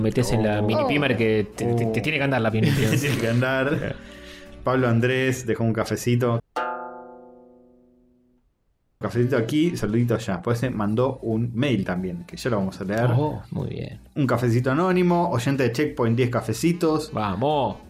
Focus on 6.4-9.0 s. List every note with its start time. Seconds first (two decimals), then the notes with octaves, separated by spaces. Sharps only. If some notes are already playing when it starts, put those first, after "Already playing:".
6.56 B2 F3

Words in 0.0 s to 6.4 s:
metes en la Oh. mini pimer que te, te- te Oh. tiene que andar la mini pimer. Tiene que andar. Pablo Andrés dejó un cafecito.